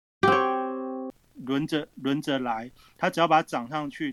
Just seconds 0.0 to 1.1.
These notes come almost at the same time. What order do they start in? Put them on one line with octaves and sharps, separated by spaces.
G4 C4 C#5